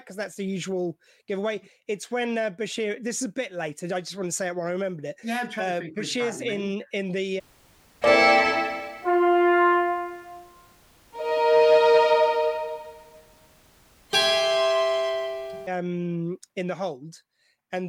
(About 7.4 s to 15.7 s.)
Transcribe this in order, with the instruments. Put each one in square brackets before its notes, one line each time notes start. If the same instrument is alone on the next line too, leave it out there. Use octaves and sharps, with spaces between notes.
[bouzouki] A#3 C4 [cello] E4 A4 [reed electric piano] D5
[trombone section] F4
[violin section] A#4 D#5
[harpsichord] G4 G#5 [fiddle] E5 C6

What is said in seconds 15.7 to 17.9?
um in the hold, and